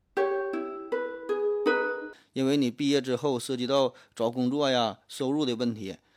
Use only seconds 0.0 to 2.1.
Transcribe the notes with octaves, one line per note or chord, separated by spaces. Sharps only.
G4 C#5
E4
B4
G#4
D#4 B4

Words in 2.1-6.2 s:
因为你毕业之后涉及到找工作呀、收入的问题，